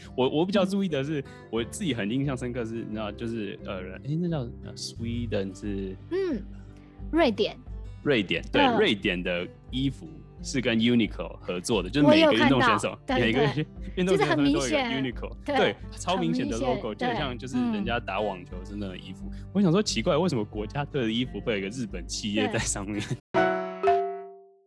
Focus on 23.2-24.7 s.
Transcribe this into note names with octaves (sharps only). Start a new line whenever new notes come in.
F#3 E4 F#5
G4 F5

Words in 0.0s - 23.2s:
我我比较嗯注意的是，我自己很印象深刻是，你知道，就是呃，哎、那叫呃 Sweden 是嗯，瑞典，瑞典，对，嗯瑞典的衣服 是跟 Uniqlo 合作的，就是我每个运动选手，对每个 运动选手都有一个 Uniqlo，对对，超明显的 logo，就很像就是嗯人家打网球是那种衣服。我想说奇怪，为什么国家队的衣服会有一个日本企业在上面？